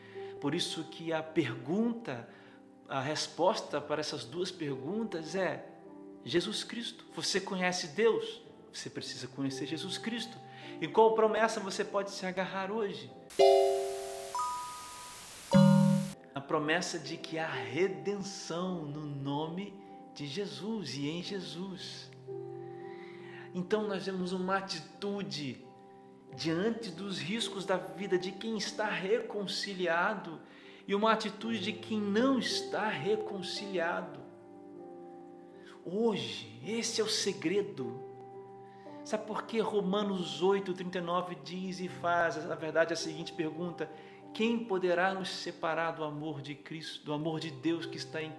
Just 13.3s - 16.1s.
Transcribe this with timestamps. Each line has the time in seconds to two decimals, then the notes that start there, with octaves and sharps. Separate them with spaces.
13.39 G4 C#5 E5 F5 G5
14.35 B5 D#6
15.51 D#3 G3 C#5 A#5